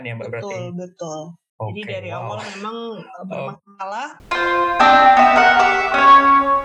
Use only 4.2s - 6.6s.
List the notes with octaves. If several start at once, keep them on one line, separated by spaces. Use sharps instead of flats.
F4 C5
C4 D4 G5
B3 E5
A#4 F#5
G4 E5
C#4 C#5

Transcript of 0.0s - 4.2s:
ya mbak betul, berarti? Betul betul Okay, Jadi dari wow. awal memang eh, bermasalah, oh.